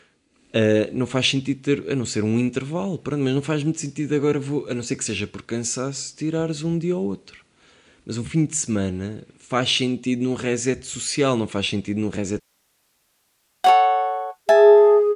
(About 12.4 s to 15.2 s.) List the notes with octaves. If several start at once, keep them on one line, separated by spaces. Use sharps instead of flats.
A4 C#5 F#5
G#4 E5 G#5 A5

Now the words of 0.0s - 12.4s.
ah, não faz sentido ter, a não ser um intervalo, pronto, mas não faz muito sentido agora, vou, a não ser que seja por cansaço, tirares um dia ou outro. Mas um fim de semana faz sentido num reset social, não faz sentido num reset